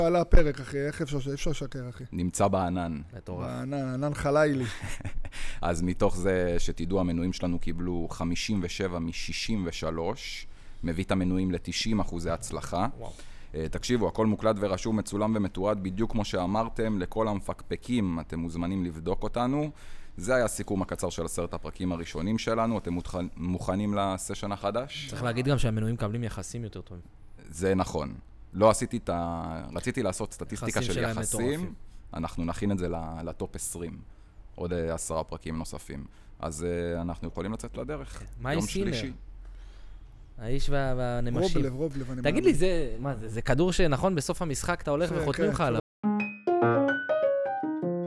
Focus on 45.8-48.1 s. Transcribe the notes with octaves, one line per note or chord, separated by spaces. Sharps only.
G#3
D#7
F4
A#2
C#4
F#6
D#5
C#5
G5
D#4
F3